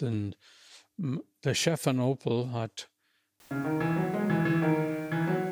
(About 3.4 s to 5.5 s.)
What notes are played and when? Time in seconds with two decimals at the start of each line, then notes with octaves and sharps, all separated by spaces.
3.51 C#3
3.64 D#3
3.80 E3
3.96 F#3
4.13 G#3
4.30 E3
4.45 E3
4.62 D#3
5.12 E3
5.27 F#3